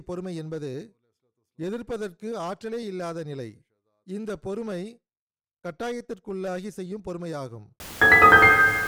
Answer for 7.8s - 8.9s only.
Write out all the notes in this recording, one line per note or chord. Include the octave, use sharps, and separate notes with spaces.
G#6
B6
D#6
G6
C7